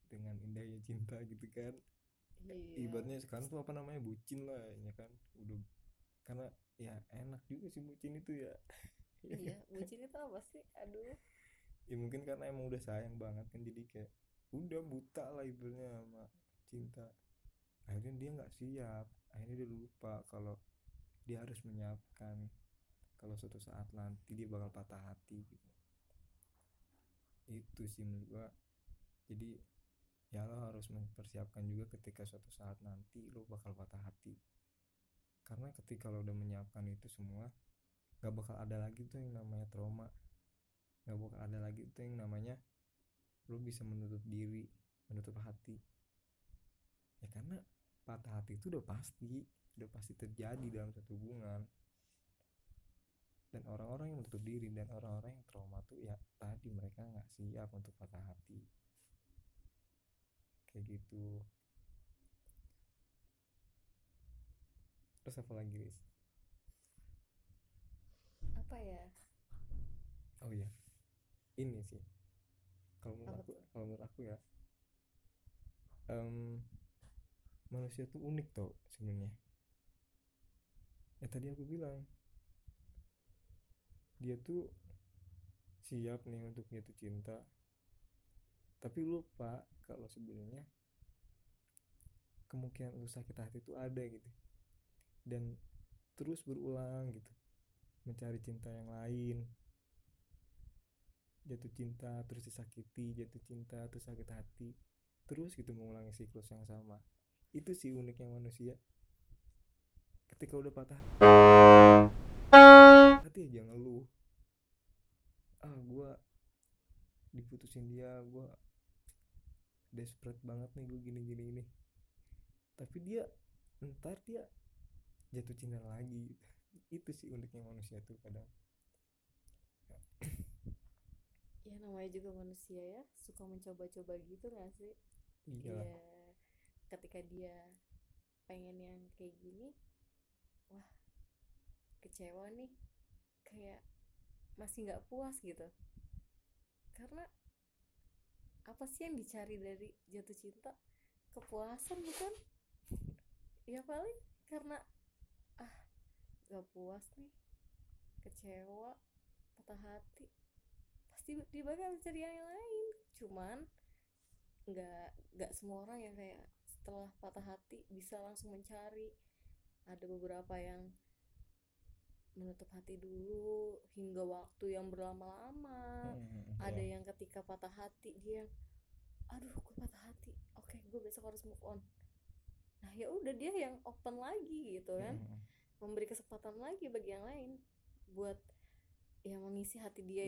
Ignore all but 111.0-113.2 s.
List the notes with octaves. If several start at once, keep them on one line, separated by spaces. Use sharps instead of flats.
G#2
C#4